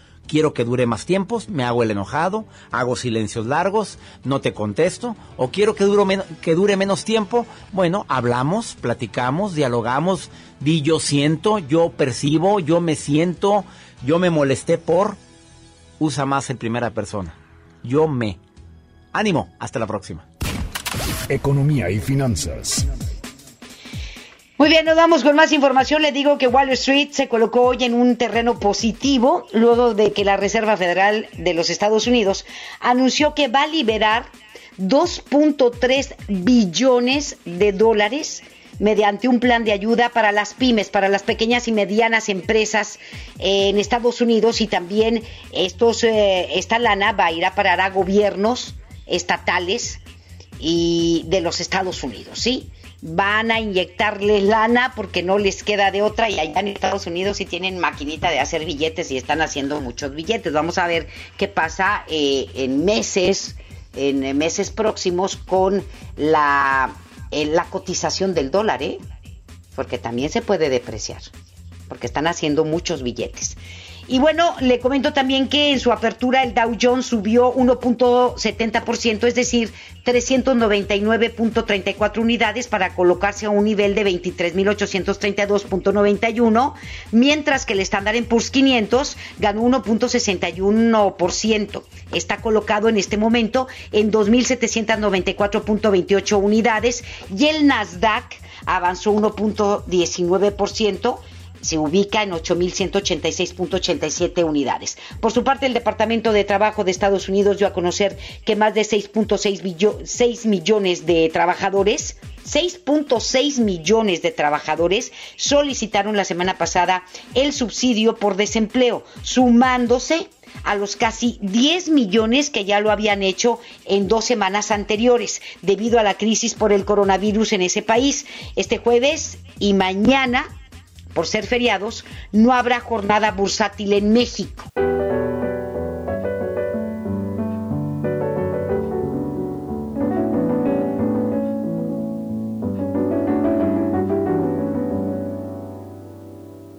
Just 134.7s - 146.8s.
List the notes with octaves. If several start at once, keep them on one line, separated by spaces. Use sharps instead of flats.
E2 G4 B4
D5
B2 A4 C#5
F#3 B4 D5
E2 B4 D5
G2 C#5 E5
B4 D5
F#3 A4 C#5
B4 D5
A3
G2
A3
D3
F#3 B4 D5
A4 C#5
F#2 A4 C#5
B4 D5
D2 G4 B4
F#4 A4
C#3
B3 D4
F#3
D2
C#4
A2 B3 D4
F#4
C#4 E4
E3 B3 D4
B3 D4
G3 C#4
C#4
A2 B3 D4
B3
A2 C#4
E3 C#4
B3
C#4
A3
A2
G2 B3
C#4
F#3 B3 D4
C#4 E4
A3 D4 F#4
C#4 E4
G2 C#4 E4
C#4 E4
G2 D4 F#4
E4 G4
E3 D4 F#4
C#4
B3 D4
A3 C#4
B3
G2 C#4
C#4